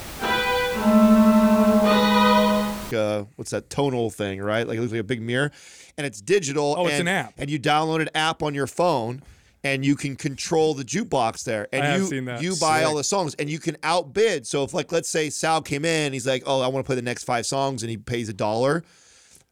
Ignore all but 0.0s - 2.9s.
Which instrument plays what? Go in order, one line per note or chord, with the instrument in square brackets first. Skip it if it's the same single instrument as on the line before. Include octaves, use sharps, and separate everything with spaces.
[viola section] B4 G5
[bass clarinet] G#3 [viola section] A3
[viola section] B4 D#5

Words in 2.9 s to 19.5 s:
a, what's that tonal thing, right? Like it looks like a big mirror, and it's digital. Oh, it's an app. and you download an app on your phone. And you can control the jukebox there, and I you seen that. you buy Sick. all the songs and you can outbid. So if like let's say Sal came in, he's like, "Oh, I want to play the next five songs," and he pays a dollar.